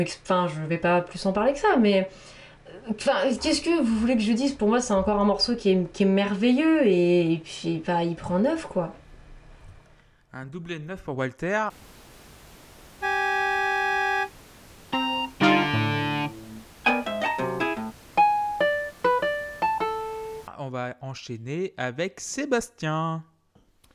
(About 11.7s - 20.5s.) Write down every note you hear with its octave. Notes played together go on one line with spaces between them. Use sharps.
G4 G#5
C4 A#5
D3 G3 D#4 F4
A2
B3 A#4 D5 D#5 G5 G#5
G#2 E5
D#5 F5 F#5 A5 A#5
F#2 C3
E4 G#4
A2
G#5
D5
B4
D5
A5
A4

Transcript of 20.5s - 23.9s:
On va enchaîner avec Sébastien.